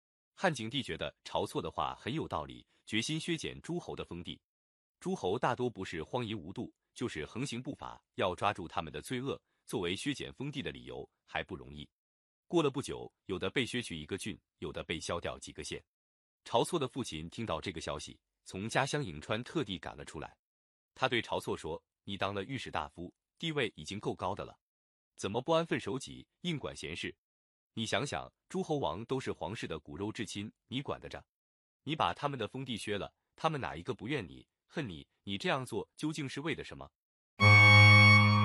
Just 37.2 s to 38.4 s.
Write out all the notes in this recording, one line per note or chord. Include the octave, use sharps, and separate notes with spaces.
G#2 C#6